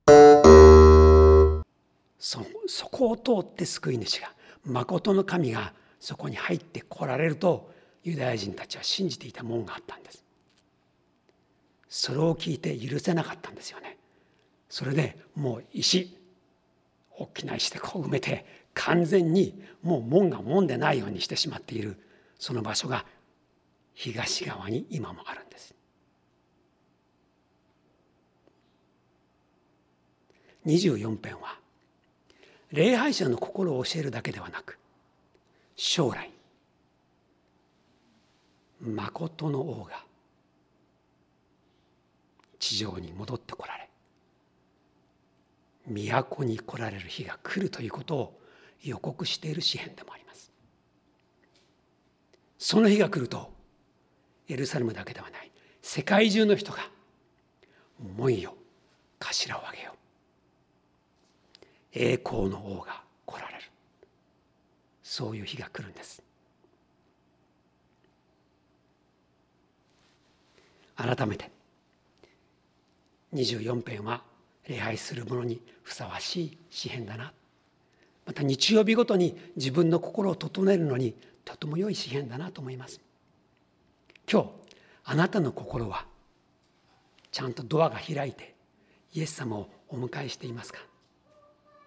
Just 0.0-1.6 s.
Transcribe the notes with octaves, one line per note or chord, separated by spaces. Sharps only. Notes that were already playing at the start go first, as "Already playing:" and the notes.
D3
D#2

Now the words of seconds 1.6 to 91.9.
そそこを通って救い主が誠の神がそこに入ってこられるとユダヤ人たちは信じていた門があったんです。それを聞いて許せなかったんですよね。それでもう石大きな石でこう埋めて完全にもう門が門でないようにしてしまっている。その場所が東側に今もあるんです。24編は 礼拝者の心を教えるだけではなく将来誠の王が地上に戻ってこられ都に来られる日が来るということを予告している詩篇でもあります。その日が来るとエルサレムだけではない世界中の人が門よ頭を上げよう。栄光の王が来られる。そういう日が来るんです。改めて 24編は 礼拝する者にふさわしい詩篇だな。また日曜日ごとに自分の心を整えるのにとても良い詩篇だなと思います。今日あなたの心はちゃんとドアが開いてイエス様をお迎えしていますか？